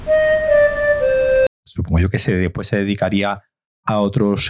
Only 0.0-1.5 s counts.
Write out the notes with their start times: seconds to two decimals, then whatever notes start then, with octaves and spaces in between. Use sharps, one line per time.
0.08 D#5
0.47 D5
0.73 D5
1.00 C5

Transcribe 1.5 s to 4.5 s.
Supongo yo que se, después se dedicaría a otros,